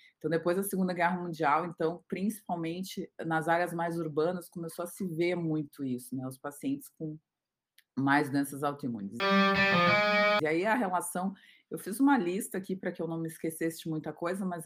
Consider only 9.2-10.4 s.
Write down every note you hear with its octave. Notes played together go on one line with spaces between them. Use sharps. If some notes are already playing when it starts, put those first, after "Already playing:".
Already playing: G3
G3
F3
G#3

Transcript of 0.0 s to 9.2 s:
Então, depois da Segunda Guerra Mundial, então, principalmente nas áreas mais urbanas, começou a se ver muito isso, né? Os pacientes com mais doenças autoimunes.